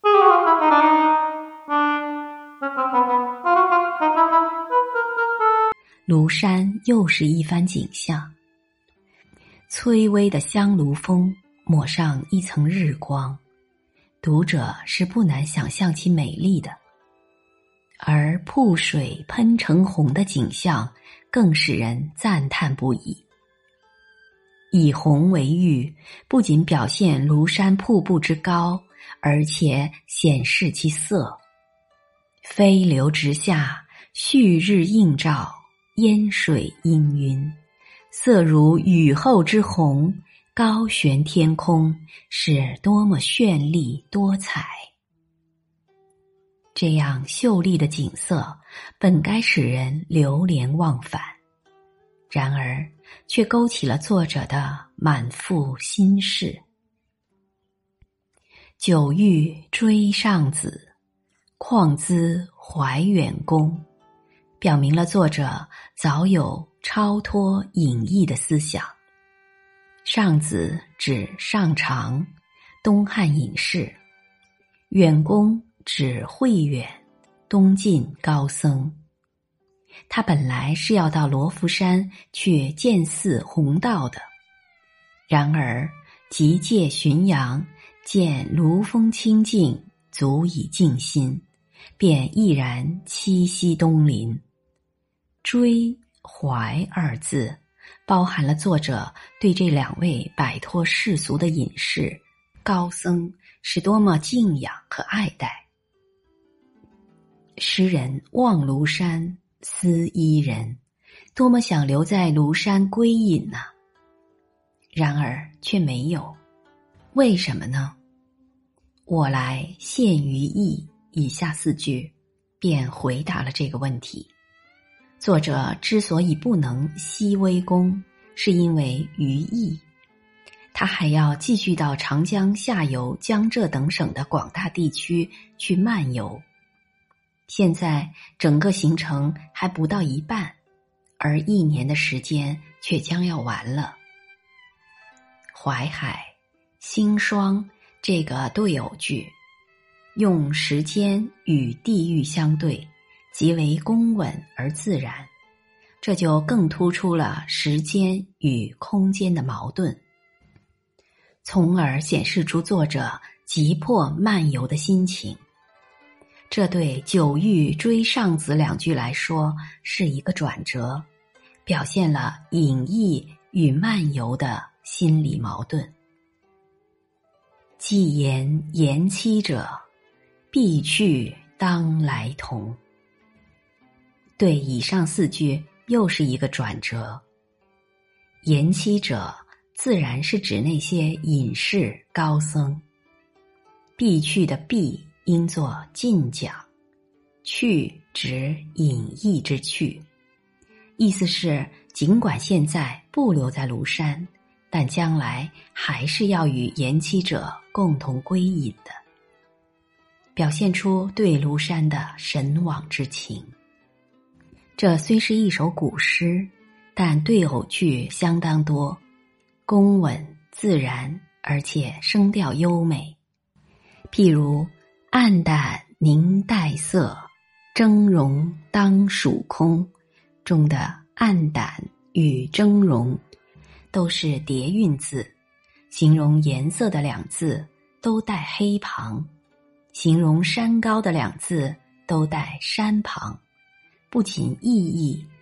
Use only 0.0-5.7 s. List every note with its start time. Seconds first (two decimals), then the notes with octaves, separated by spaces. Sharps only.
0.05 G#4
0.14 G4
0.22 F#4
0.30 F4
0.46 E4
0.61 D#4
0.71 D4
0.81 D#4
1.69 D4
2.62 C#4
2.77 C4
2.94 B3
3.08 B3
3.45 F4
3.56 F#4
3.71 F4
4.01 D#4
4.16 E4
4.32 E4
4.71 B4
4.94 A#4
5.17 A#4
5.40 A4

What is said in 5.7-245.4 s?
庐山又是一番景象。崔微的香炉峰抹上一层日光，读者是不难想象其美丽的。而瀑水喷成红的景象，更使人赞叹不已。以红为喻，不仅表现庐山瀑布之高，而且显示其色。飞流直下，旭日映照，烟水氤氲，色如雨后之红，高悬天空，是多么绚丽多彩！这样秀丽的景色，本该使人流连忘返，然而却勾起了作者的满腹心事。久欲追上子，况兹怀远公。表明了作者早有超脱隐逸的思想。上子指上长，东汉隐士；远公指慧远，东晋高僧。他本来是要到罗浮山去见寺弘道的，然而即借浔阳见庐风清净，足以静心，便毅然栖息东林。追怀二字，包含了作者对这两位摆脱世俗的隐士高僧是多么敬仰和爱戴。诗人望庐山思伊人，多么想留在庐山归隐呐！然而却没有，为什么呢？我来献于意，以下四句便回答了这个问题。作者之所以不能西微宫，是因为于意，他还要继续到长江下游江浙等省的广大地区去漫游。现在整个行程还不到一半，而一年的时间却将要完了。淮海、星霜这个对偶句，用时间与地域相对。极为公稳而自然，这就更突出了时间与空间的矛盾，从而显示出作者急迫漫游的心情。这对“久欲追上子”两句来说是一个转折，表现了隐逸与漫游的心理矛盾。既言言期者，必去当来同。对以上四句又是一个转折。言期者，自然是指那些隐士高僧。必去的必应作近讲，去指隐逸之去，意思是尽管现在不留在庐山，但将来还是要与言期者共同归隐的，表现出对庐山的神往之情。这虽是一首古诗，但对偶句相当多，工稳自然，而且声调优美。譬如“暗淡凝黛色，峥嵘当属空”中的“暗淡”与“峥嵘”都是叠韵字，形容颜色的两字都带黑旁，形容山高的两字都带山旁。不仅意义、